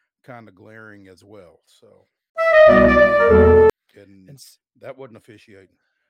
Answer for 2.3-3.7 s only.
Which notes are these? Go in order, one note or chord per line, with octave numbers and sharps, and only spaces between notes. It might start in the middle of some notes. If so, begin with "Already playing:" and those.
E5
D#5
C2 B2 G3 B3 D5
D#5
D5
D5
A#4
E2 B2 G3 A#3 A4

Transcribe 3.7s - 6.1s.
and, And that wasn't officiating.